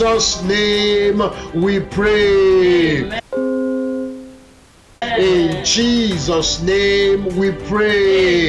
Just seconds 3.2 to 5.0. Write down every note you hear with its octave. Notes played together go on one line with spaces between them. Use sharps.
C4 G#4 C5